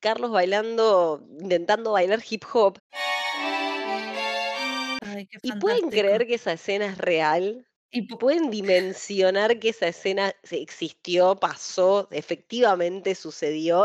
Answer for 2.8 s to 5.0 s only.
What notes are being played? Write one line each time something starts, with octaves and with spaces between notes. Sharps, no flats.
D5 F#5 G#5 A#5 C#6 A#6
D4 E4 G4 A5
A3 G4
C#5 F5 A5
C4 A#5 D6 G6